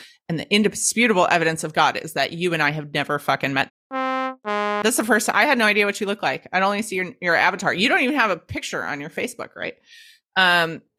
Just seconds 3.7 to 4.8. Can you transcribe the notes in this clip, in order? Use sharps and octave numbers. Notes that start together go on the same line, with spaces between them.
C4
G#3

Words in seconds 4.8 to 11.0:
This is the first I had no idea what you look like. I only see your, your avatar. You don't even have a picture on your Facebook, right? Um,